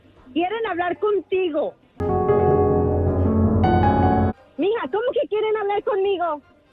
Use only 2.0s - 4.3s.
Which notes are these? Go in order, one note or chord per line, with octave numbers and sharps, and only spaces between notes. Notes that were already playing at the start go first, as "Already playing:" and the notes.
Already playing: F#1 F2 G#4
F1 F#4
F1 G#4
F#4
D3 G#4
F2
F1
F#2
A3
G#1
F3 F#5
F#2 G#5
A3 F#5